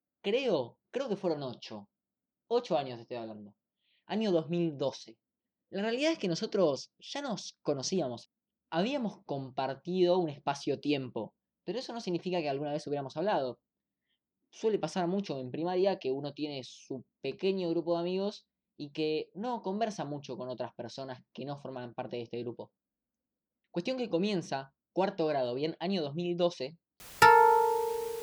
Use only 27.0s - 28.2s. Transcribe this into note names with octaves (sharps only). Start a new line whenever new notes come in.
A4 A#4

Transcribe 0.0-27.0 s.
Creo, creo que fueron 8. 8 años estoy hablando. Año 2012. La realidad es que nosotros ya nos conocíamos. Habíamos compartido un espacio-tiempo pero eso no significa que alguna vez hubiéramos hablado. Suele pasar mucho en primaria que uno tiene su pequeño grupo de amigos y que no conversa mucho con otras personas que no forman parte de este grupo. Cuestión que comienza, cuarto grado, bien, año 2012,